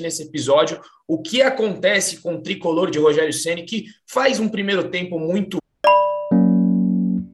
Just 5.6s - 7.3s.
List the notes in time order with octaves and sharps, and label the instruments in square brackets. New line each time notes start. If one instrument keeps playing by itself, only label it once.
[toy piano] D5 B5
[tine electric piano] F#3 A#3 C#4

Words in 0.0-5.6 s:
nesse episódio. O que acontece com o tricolor de Rogério Ceni que faz um primeiro tempo muito